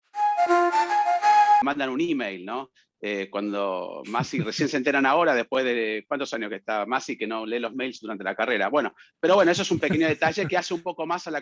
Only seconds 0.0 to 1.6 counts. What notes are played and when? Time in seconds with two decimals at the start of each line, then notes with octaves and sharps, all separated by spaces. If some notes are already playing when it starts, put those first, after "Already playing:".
0.15 G#5
0.37 F5
0.48 F4
0.72 A5
0.89 G#5
1.05 F5
1.21 G#5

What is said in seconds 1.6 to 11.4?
mandan un email, ¿no? Eh, cuando Masi recién se enteran ahora, después de cuántos años que está Masi, que no lee los mails durante la carrera. Bueno, pero bueno, eso es un pequeño detalle que hace un poco más a la